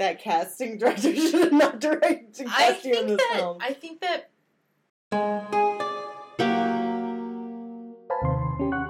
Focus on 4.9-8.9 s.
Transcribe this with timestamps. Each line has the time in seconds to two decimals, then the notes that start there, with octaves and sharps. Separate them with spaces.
5.12 G#3
5.52 G#4
5.80 D5
6.39 F#3 A#3 G4
8.10 B4 C5 F5 G#5 A5 B5
8.22 D#2 C3 D#3 C6
8.59 C#4 G4
8.72 F#5 C#6 F#6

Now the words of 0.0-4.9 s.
that casting director should have not directed I cast you in think this that film. I think that